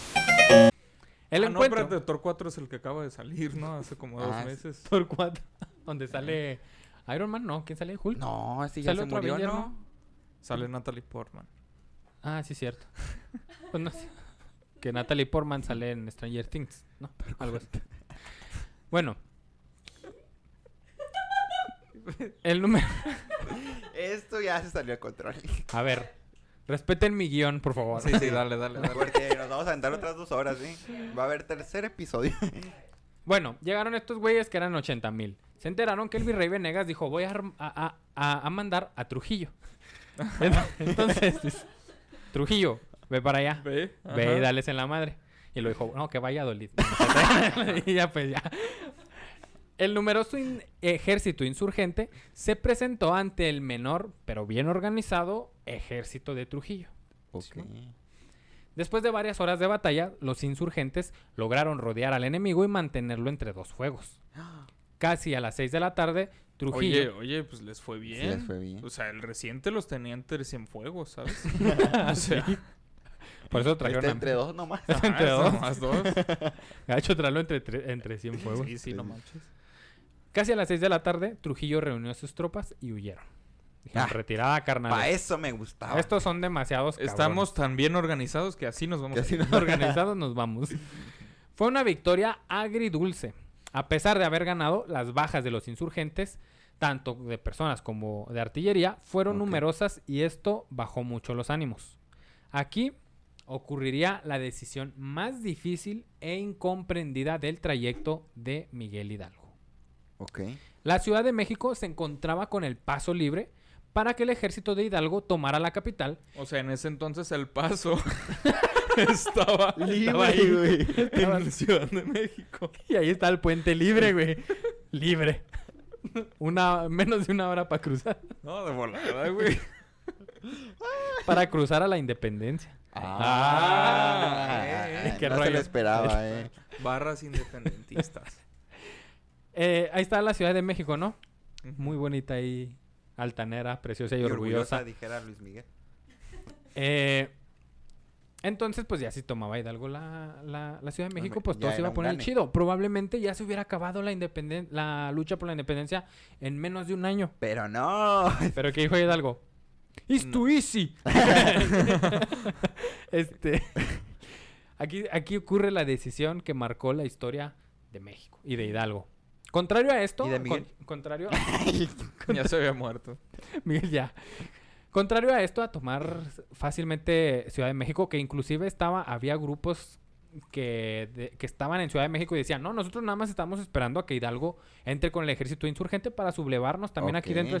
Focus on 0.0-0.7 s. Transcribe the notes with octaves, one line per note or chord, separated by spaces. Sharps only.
G5
F5
D#5
A#2 C#5